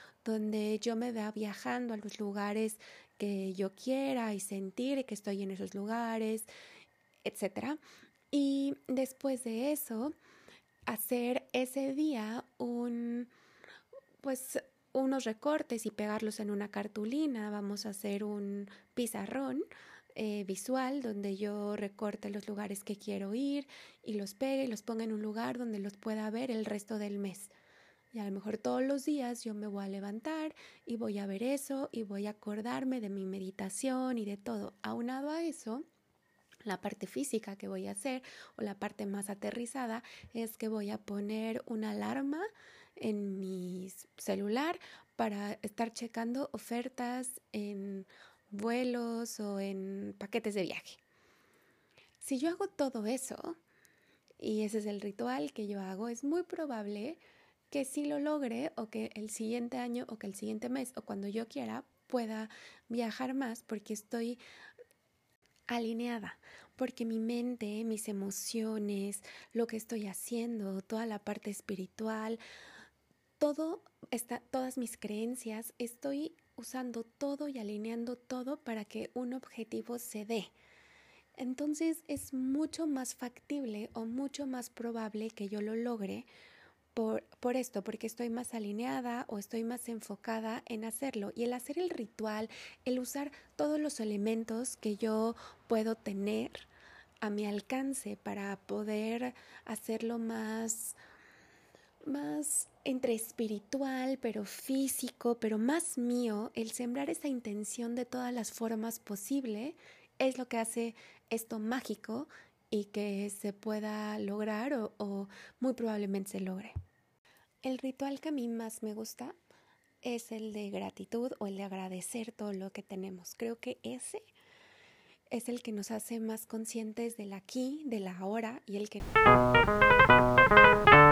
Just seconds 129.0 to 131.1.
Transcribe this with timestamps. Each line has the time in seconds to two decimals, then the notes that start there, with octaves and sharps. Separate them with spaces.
129.16 A4
129.26 B2 G#4
129.55 A#4
129.68 G#3
129.82 C5
129.90 B4
129.99 C5
130.09 B2 B4
130.38 C5
130.51 G#3
130.57 C5
130.64 B4
130.87 G#4
130.92 D3 A4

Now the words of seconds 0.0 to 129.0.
donde yo me vea viajando a los lugares que yo quiera y sentir que estoy en esos lugares, etc. Y después de eso, hacer ese día un pues unos recortes y pegarlos en una cartulina. Vamos a hacer un pizarrón eh, visual donde yo recorte los lugares que quiero ir y los pegue y los ponga en un lugar donde los pueda ver el resto del mes. Y a lo mejor todos los días yo me voy a levantar y voy a ver eso y voy a acordarme de mi meditación y de todo. Aunado a eso, la parte física que voy a hacer o la parte más aterrizada es que voy a poner una alarma en mi celular para estar checando ofertas en vuelos o en paquetes de viaje. Si yo hago todo eso, y ese es el ritual que yo hago, es muy probable que sí lo logre o que el siguiente año o que el siguiente mes o cuando yo quiera pueda viajar más porque estoy alineada, porque mi mente, mis emociones, lo que estoy haciendo, toda la parte espiritual, todo está, todas mis creencias, estoy usando todo y alineando todo para que un objetivo se dé. Entonces es mucho más factible o mucho más probable que yo lo logre por, esto, porque estoy más alineada o estoy más enfocada en hacerlo. Y el hacer el ritual, el usar todos los elementos que yo puedo tener a mi alcance para poder hacerlo más más entre espiritual, pero físico, pero más mío, el sembrar esa intención de todas las formas posible es lo que hace esto mágico y que se pueda lograr o, muy probablemente se logre. El ritual que a mí más me gusta es el de gratitud o el de agradecer todo lo que tenemos. Creo que ese es el que nos hace más conscientes del aquí, de la ahora y el que